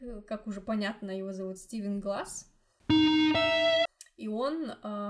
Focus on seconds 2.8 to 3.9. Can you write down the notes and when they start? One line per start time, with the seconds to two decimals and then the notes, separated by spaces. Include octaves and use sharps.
2.90 D#4
3.35 E5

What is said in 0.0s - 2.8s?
как уже понятно, его зовут Стивен Глаз,